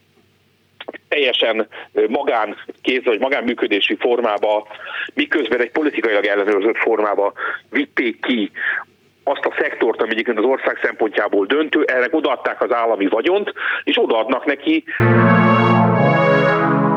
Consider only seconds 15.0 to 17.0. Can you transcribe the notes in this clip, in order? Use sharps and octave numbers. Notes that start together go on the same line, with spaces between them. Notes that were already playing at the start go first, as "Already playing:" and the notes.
Already playing: A#2 F3 A3
C#5
C#3 E3 G#3 C#5